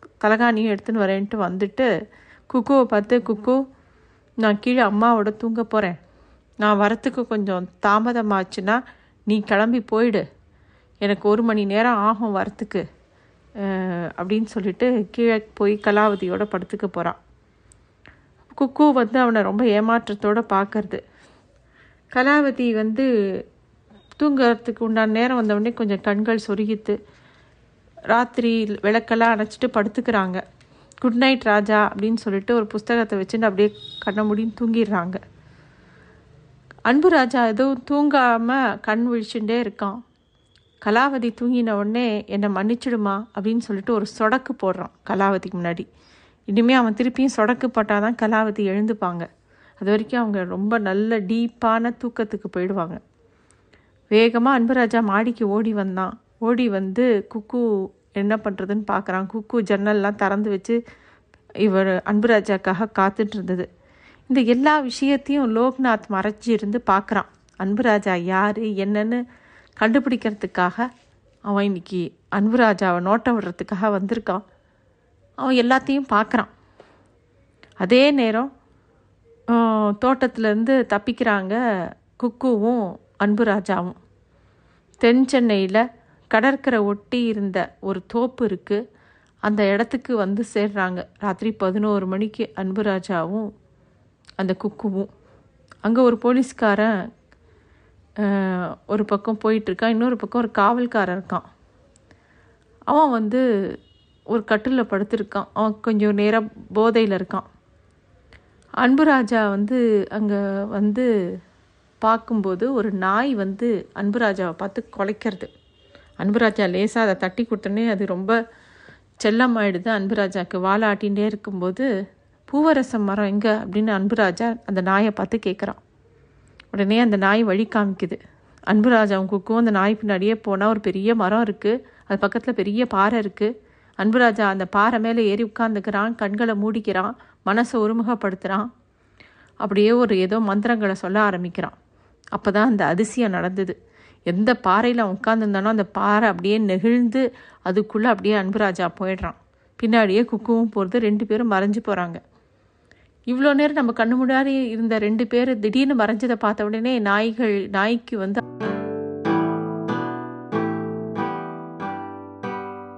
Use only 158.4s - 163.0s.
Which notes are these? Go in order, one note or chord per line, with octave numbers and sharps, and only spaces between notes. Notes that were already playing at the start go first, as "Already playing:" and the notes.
Already playing: B2 D4
G2 D3 A3
A2 E3 G3 B3
B2 B3 D4
A2 E3 A3 G4
E3 G3 B3 G4
G2 G3 D4 G4
G3 B3 G4